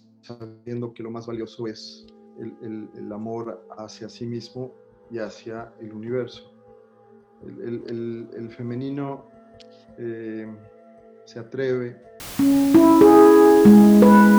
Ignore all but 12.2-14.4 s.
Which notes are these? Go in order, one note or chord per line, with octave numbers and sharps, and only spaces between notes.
C#4
E4
G#4
G#3
B4